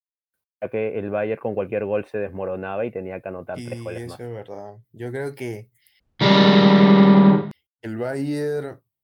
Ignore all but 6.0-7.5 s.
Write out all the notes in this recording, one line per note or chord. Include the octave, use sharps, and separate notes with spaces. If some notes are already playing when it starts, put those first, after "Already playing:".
D#3 G3 G#3